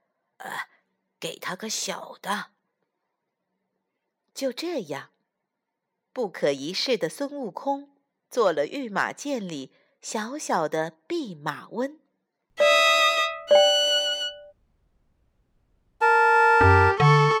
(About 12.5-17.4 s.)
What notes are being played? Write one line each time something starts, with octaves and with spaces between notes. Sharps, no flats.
D5 E5 D#6
D5 G5 F#6
A#4 A5
F#2 G4
D3 A4 C#6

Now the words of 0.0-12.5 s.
：“呃，给他个小的。”就这样，不可一世的孙悟空做了御马监里小小的弼马温，